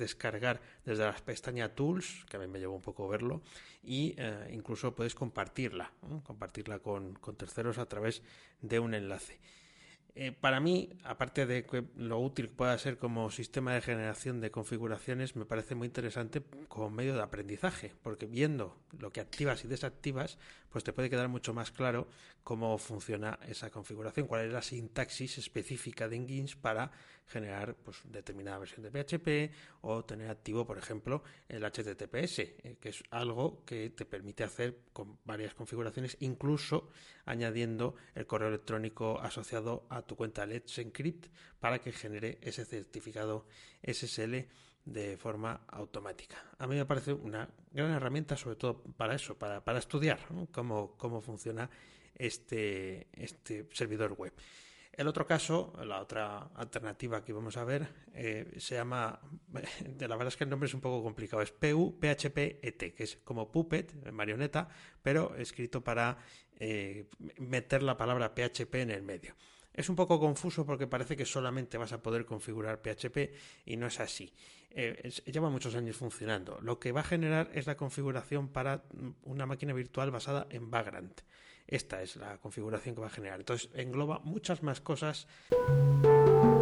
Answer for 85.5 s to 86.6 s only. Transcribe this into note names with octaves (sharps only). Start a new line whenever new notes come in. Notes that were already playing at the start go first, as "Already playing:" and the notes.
B4
C#3
A4
G4
A#3